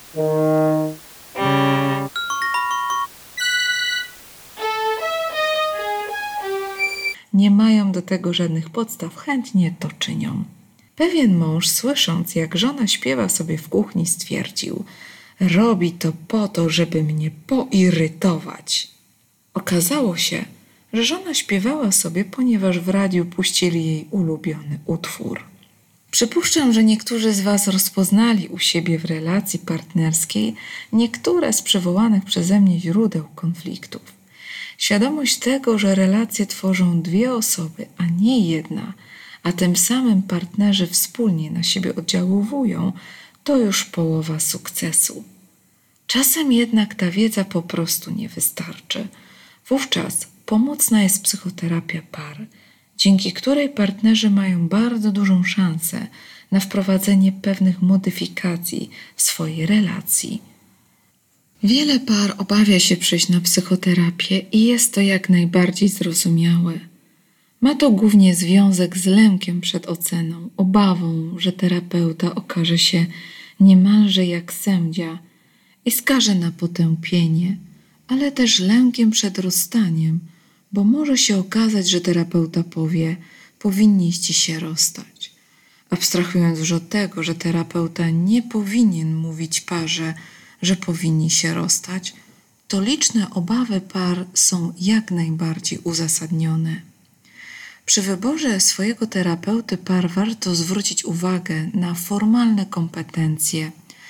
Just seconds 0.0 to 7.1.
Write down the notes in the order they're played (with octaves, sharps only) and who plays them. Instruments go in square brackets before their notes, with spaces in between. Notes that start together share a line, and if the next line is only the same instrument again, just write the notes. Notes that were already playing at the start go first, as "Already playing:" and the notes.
[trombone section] D#3
[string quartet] C#3 G3
[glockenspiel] F6
C#6
A#6
B5
C#6
C#6
[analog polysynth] F#6 B6
[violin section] A4
E5
D#5
G#4
G#5
G4
D7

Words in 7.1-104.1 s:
nie mają do tego żadnych podstaw, chętnie to czynią. Pewien mąż, słysząc, jak żona śpiewa sobie w kuchni, stwierdził: Robi to po to, żeby mnie poirytować. Okazało się, że żona śpiewała sobie, ponieważ w radiu puścili jej ulubiony utwór. Przypuszczam, że niektórzy z Was rozpoznali u siebie w relacji partnerskiej niektóre z przywołanych przeze mnie źródeł konfliktów. Świadomość tego, że relacje tworzą dwie osoby, a nie jedna, a tym samym partnerzy wspólnie na siebie oddziaływują, to już połowa sukcesu. Czasem jednak ta wiedza po prostu nie wystarczy. Wówczas pomocna jest psychoterapia par, dzięki której partnerzy mają bardzo dużą szansę na wprowadzenie pewnych modyfikacji w swojej relacji. Wiele par obawia się przyjść na psychoterapię i jest to jak najbardziej zrozumiałe. Ma to głównie związek z lękiem przed oceną, obawą, że terapeuta okaże się niemalże jak sędzia i skaże na potępienie, ale też lękiem przed rozstaniem, bo może się okazać, że terapeuta powie: Powinniście się rozstać. Abstrahując już od tego, że terapeuta nie powinien mówić parze, że powinni się rozstać, to liczne obawy par są jak najbardziej uzasadnione. Przy wyborze swojego terapeuty par warto zwrócić uwagę na formalne kompetencje,